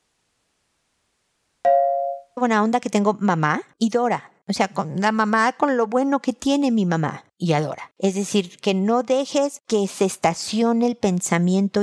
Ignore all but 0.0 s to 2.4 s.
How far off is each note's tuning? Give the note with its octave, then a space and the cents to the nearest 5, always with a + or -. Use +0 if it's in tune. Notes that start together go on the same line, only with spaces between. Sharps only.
C#5 -10 F5 -5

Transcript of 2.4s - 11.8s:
buena onda que tengo mamá y Dora. O sea, con la mamá, con lo bueno que tiene mi mamá y adora. Es decir, que no dejes que se estacione el pensamiento